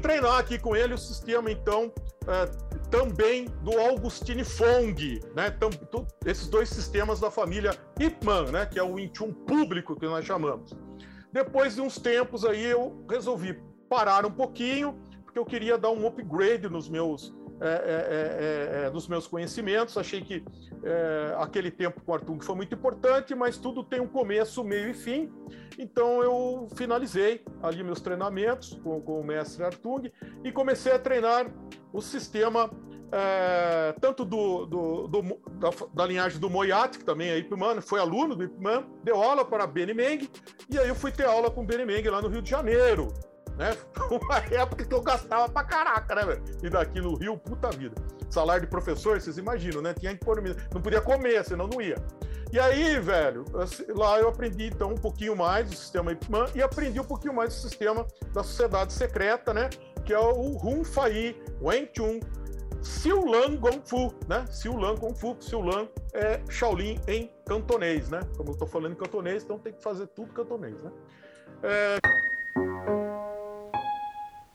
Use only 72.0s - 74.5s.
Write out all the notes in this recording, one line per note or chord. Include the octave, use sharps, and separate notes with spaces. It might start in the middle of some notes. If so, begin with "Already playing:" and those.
A#6
F#2
G#3
G#5